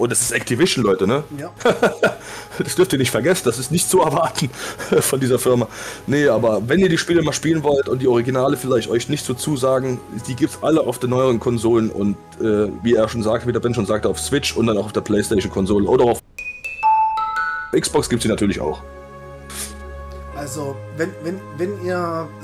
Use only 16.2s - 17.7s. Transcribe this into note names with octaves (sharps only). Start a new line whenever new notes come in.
D#7
E7
A5
E6
F#6